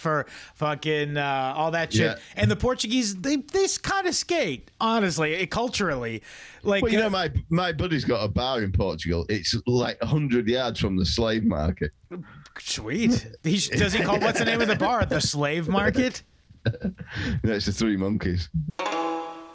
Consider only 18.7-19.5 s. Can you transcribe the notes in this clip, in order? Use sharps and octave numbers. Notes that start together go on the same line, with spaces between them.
F#3
G#3
E3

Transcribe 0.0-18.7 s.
for fucking uh, all that shit, Yeah. and the Portuguese they they kind of skate honestly eh, culturally, like Well, you uh, know, my my buddy's got a bar in Portugal. It's like hundred yards from the slave market. Sweet. He, does he call what's the name of the bar? The Slave Market. That's the Three Monkeys.